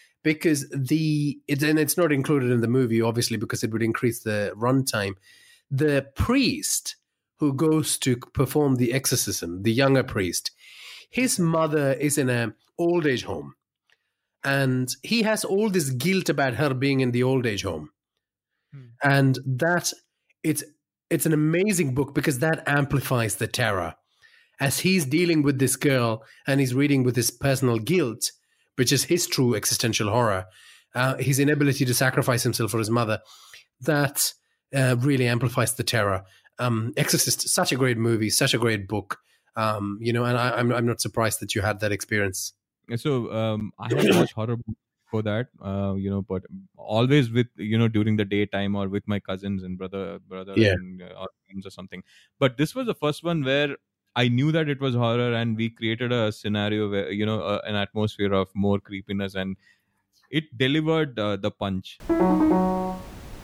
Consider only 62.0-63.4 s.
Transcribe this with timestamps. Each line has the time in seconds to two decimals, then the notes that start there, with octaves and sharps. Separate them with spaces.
62.09 E4
62.20 F#3
62.30 D#4
62.40 D#4
62.50 F#3